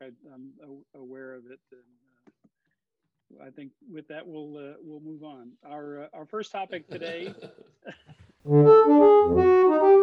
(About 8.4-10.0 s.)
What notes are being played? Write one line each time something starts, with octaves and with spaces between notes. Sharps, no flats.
D3
A4
D4
G#4
F2
F#4
D#4
G4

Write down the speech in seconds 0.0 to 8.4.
I, am aware of it. And, uh, I think with that, we'll uh, we'll move on. Our uh, our first topic today,